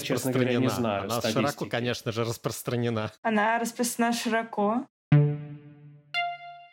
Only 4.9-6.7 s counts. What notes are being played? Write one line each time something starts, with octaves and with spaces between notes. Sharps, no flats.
D3
F5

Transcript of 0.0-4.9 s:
Я, честно говоря, не знаю Она широко, конечно же, распространена. Она распространена широко.